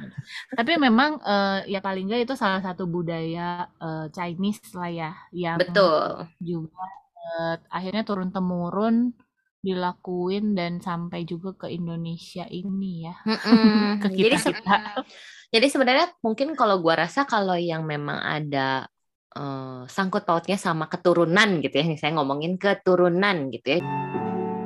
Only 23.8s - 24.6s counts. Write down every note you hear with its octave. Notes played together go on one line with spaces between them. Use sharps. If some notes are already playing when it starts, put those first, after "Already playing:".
Already playing: C#3 F#3 A5
A2 F#3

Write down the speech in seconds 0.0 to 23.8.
Tapi memang uh, ya paling nggak itu salah satu budaya uh, Chinese lah ya yang betul juga uh, akhirnya turun temurun dilakuin dan sampai juga ke Indonesia ini ya. ke kita, jadi kita. Jadi sebenarnya mungkin kalau gua rasa kalau yang memang ada uh, sangkut pautnya sama keturunan gitu ya, saya ngomongin keturunan gitu ya.